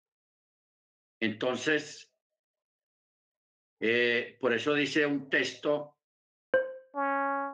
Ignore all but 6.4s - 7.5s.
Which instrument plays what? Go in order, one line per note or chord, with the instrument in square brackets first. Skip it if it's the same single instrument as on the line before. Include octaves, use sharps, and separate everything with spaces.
[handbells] C5
[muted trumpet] C#4